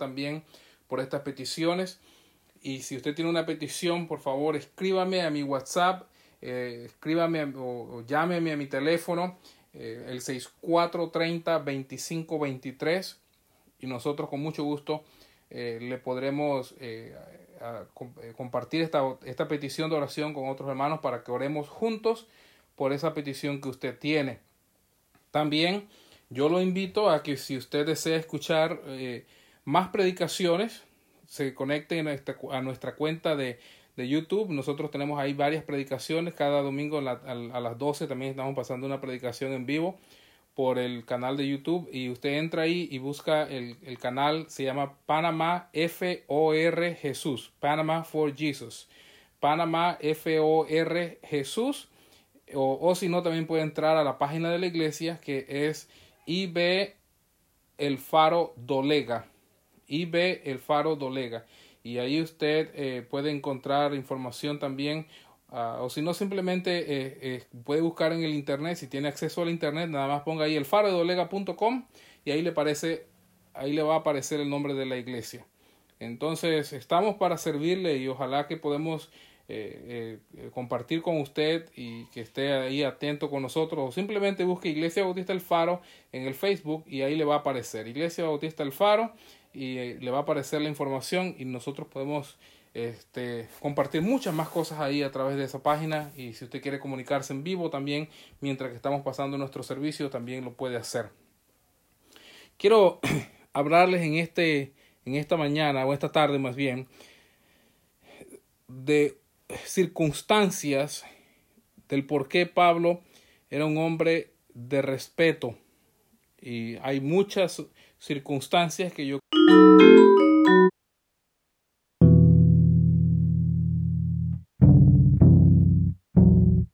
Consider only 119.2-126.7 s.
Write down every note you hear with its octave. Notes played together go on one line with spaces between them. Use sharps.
D#4 F4
F#3 D#4 A4 B5 E6
A3 C4 F4 G4 A4
G4 B5
D#4 C#5
F#3 F#4 B5
F2 B2 E3
C2 F#2 D3
C2 F#2 C3 E3
A#1 E2 F#3